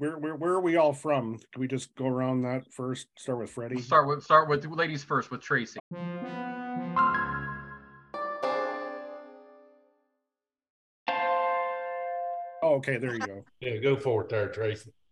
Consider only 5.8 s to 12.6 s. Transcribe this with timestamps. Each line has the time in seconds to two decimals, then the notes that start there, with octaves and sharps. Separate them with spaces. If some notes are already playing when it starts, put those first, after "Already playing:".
5.91 F3
6.22 B3
6.76 F3
6.96 C#2 C6 E6 F6
7.14 G#6
8.14 D5
8.43 C4 D4 G#4
11.08 C5 F5 A5